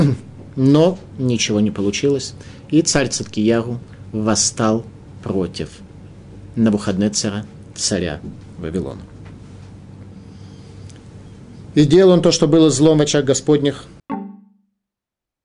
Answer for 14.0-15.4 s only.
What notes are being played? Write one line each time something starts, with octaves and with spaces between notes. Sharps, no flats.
G3 A3 C#4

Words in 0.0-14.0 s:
но ничего не получилось, и царь Циткияру восстал против Навуходнецера, царя Вавилона. И делал он то, что было злом в очах Господних,